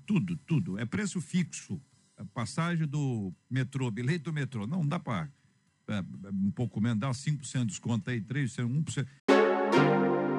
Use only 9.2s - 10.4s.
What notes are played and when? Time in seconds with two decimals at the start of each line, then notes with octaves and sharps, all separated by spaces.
9.28 G#3 C#4 F#4 A4 C#5
9.72 D3 G3 C4 F4 A#4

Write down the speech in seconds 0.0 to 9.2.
Tudo, tudo. É preço fixo. A passagem do metrô, bilhete do metrô. Não, dá para é, um pouco menos, dá 5% de desconto aí, 3%, 1%.